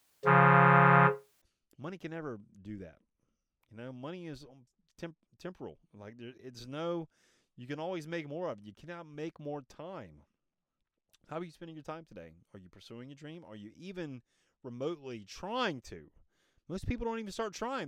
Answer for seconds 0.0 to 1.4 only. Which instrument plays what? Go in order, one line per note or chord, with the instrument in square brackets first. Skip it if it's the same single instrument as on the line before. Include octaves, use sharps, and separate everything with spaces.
[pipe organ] C#3 F3